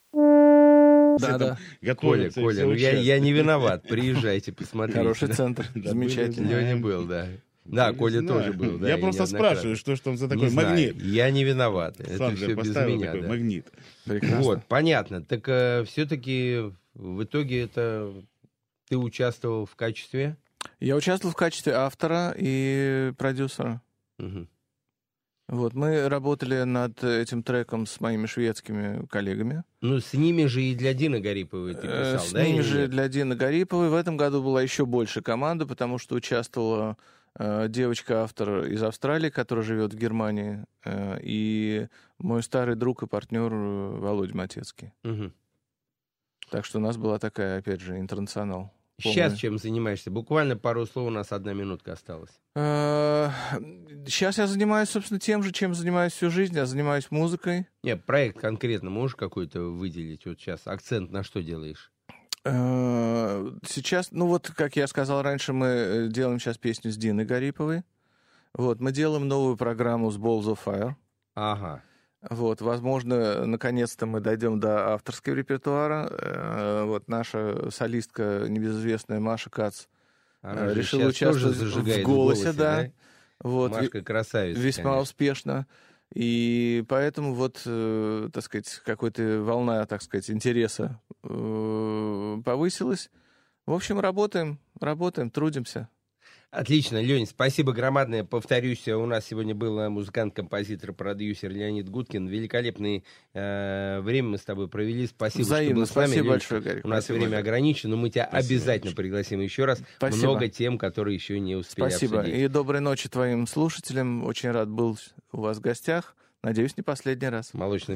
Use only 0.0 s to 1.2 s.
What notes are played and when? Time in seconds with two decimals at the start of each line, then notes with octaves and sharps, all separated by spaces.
0.16 D4